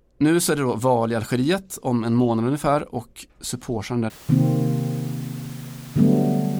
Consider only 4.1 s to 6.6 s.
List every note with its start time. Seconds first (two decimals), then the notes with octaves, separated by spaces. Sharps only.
4.29 C3 D#3 A#3 C4
5.96 D3 F#3 G3 A3 B3